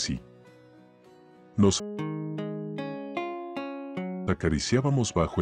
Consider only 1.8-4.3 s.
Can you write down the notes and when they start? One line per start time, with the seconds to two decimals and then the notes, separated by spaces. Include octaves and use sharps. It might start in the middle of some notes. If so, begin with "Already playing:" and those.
Already playing: G#3
1.99 D#3
2.38 G#3
2.78 C#4
3.17 F4
3.57 C#4
3.97 F#3